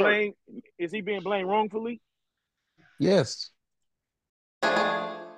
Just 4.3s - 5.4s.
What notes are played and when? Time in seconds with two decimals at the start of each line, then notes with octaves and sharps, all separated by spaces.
4.63 F3 A3 D4 G#4
4.76 G#4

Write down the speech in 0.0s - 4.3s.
blamed? Is he being blamed wrongfully? Yes.